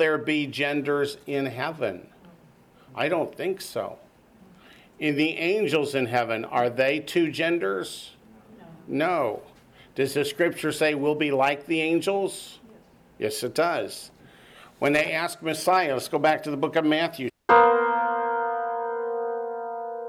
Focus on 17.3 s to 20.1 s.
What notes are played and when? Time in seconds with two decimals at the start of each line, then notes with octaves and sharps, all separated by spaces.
17.49 A#3 B3 C5